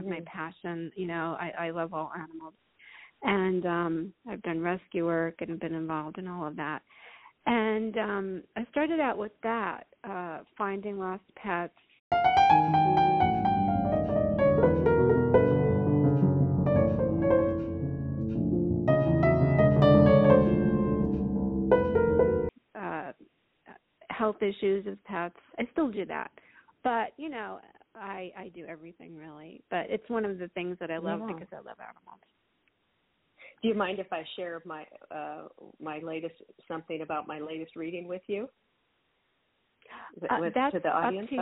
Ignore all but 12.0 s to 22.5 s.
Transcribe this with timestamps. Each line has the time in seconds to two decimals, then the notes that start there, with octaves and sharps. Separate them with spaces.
12.12 F5
12.24 F#5
12.37 G5
12.50 D#3 G#5
12.68 D#3
12.74 G5
12.85 F#3
12.97 G5
13.03 F#3
13.20 A1 F#5
13.39 G2
13.45 G5
13.56 G2
13.68 F5
13.74 A1
13.85 D5
13.92 D#2 D#5
14.09 E1 D5
14.16 D#5
14.27 E1
14.39 C#5
14.45 D3
14.58 A#4
14.62 E2 B4
14.80 F#3
14.86 A#4
14.98 B2
15.09 A#4
15.15 B2
15.33 G1 B4
15.51 D3
15.69 G1
15.87 D3
16.04 C#3
16.22 F#2
16.40 C#3
16.57 F#1
16.66 D5
16.75 A1 C#5
16.93 E3
16.99 C5
17.11 E3
17.22 C#5
17.28 E3 C5
17.38 C#5
17.46 F1
17.64 F1
17.82 C#3
17.99 F1
18.17 A2
18.35 A#1
18.52 F3
18.70 A#1
18.88 C#3 D#5
19.06 E2
19.23 F#3 E5
19.41 C#3
19.58 E1 D#5
19.76 D3
19.82 D5
19.94 E1
20.06 C#5
20.11 E1
20.24 C#5
20.29 D2 C5
20.47 F3
20.65 D2
20.83 D2
21.00 C2
21.18 C2
21.35 C2
21.54 C2
21.71 F1 B4
21.88 F1
21.95 A#4
22.07 D#2
22.19 B4
22.24 F#3